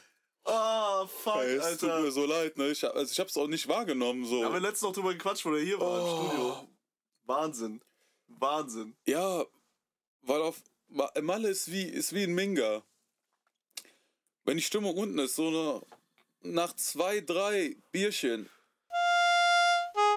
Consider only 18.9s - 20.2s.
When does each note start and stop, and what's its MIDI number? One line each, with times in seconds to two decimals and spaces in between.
18.93 19.85 77
19.97 20.14 68